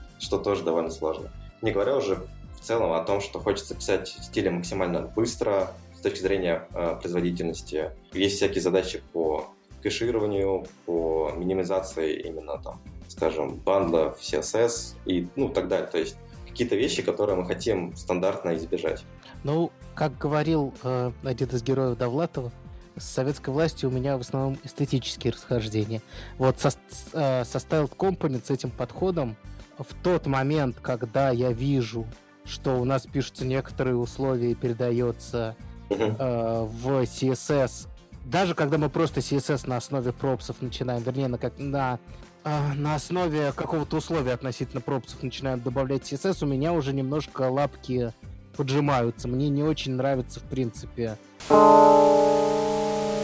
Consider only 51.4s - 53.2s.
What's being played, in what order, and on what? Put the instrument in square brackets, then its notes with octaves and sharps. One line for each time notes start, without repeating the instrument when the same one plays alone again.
[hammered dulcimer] D3 G#3